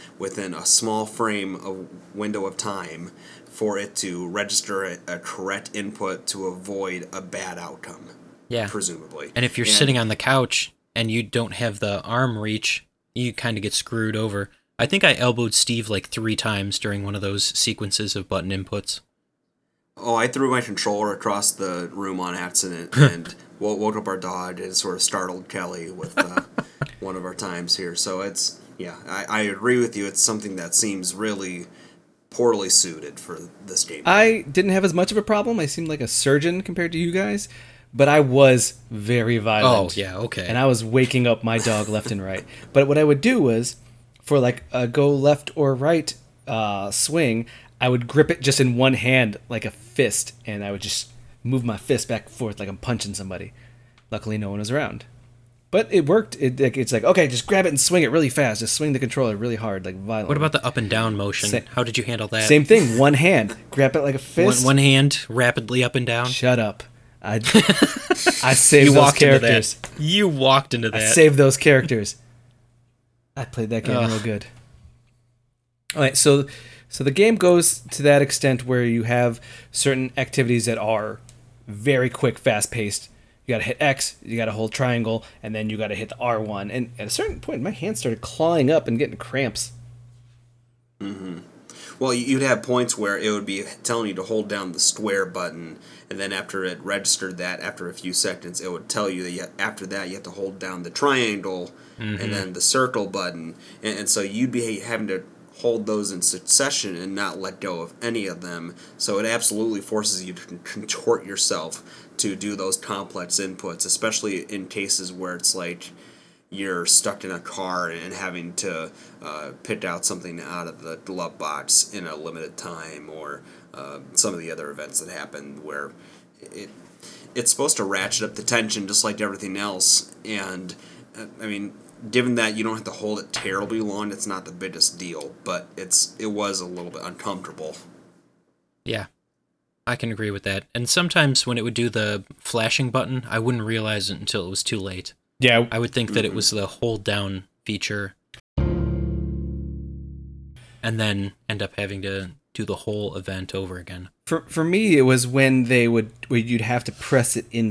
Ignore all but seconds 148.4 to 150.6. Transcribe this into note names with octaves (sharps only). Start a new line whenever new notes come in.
C#2 A2 F3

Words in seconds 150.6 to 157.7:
and then end up having to do the whole event over again. for for me, it was when they would where you'd have to press it in